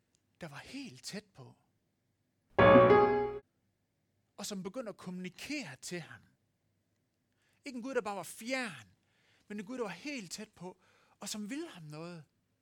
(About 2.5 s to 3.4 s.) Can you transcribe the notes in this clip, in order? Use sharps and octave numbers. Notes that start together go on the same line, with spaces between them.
B1 C#5
B2
G#4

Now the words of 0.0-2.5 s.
der var helt tæt på,